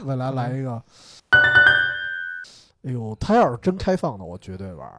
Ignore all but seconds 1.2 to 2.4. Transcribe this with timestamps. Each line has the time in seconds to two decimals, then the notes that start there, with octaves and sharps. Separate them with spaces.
1.33 F#6
1.44 A6
1.55 F#6
1.67 G6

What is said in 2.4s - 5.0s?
哎呦，他要是真开放的，我绝对玩。